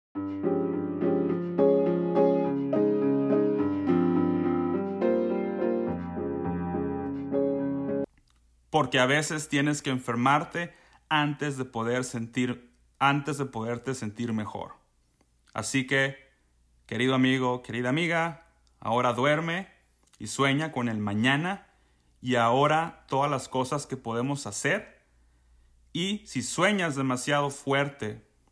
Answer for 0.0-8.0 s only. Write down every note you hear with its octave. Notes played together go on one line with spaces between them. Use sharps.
G2
F3 G#3 C#4 G4
G2
F3 G#3 C#4 G4
F3
G#3 C#4 G#4 C#5
F3
G#3 C#4 G#4 C#5
C#3
G#3 D#4
C#3
G#3 D#4
G2
F3 C4
G2
F3 C4
G3
A#3 F4 C5
G3
A#3 F4 C5
F2
C#3 F3 G#3
F2
C#3 F3 G#3
C#3
G#3 C#4 G#4 C#5
C#3
G#3 C#4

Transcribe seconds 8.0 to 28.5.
Porque a veces tienes que enfermarte antes de poder sentir antes de poderte sentir mejor. Así que, querido amigo, querida amiga, ahora duerme y sueña con el mañana y ahora todas las cosas que podemos hacer y si sueñas demasiado fuerte,